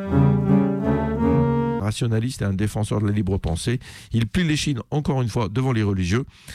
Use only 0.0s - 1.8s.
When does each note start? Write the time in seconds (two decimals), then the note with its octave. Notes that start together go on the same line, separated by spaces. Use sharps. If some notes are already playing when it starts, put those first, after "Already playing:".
Already playing: G3
0.08 E2 C#3
0.45 E2 C#3 G3
0.82 D2 C#3 A3
1.20 E2 C#3 A#3